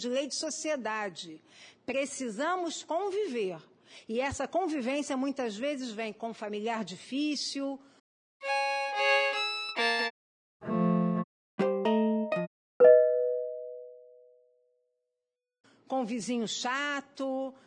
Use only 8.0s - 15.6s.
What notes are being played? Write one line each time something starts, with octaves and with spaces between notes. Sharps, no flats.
C#5 G#5
G#4 C#5
E6
A#3 A5
F3 A3
G3 G4 C5
A3 D#5 A#5
F3 D#5
B4 D#5